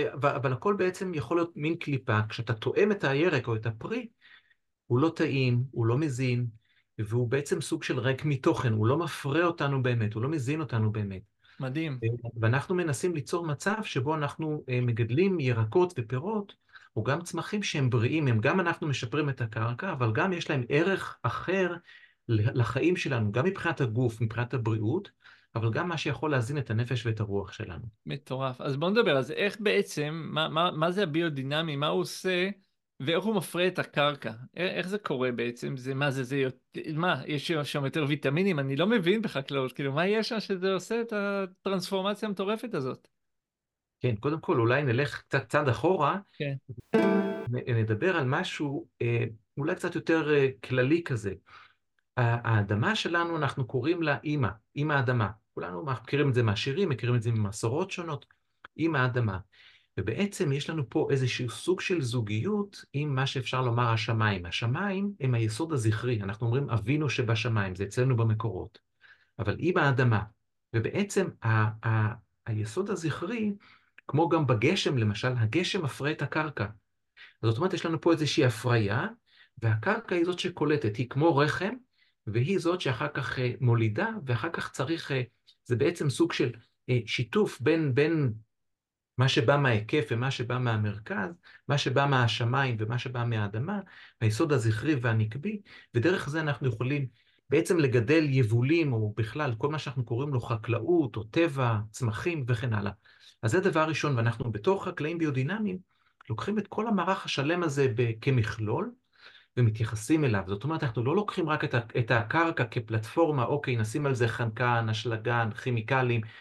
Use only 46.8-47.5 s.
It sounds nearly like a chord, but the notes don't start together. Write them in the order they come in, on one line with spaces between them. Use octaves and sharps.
A3 E4 G3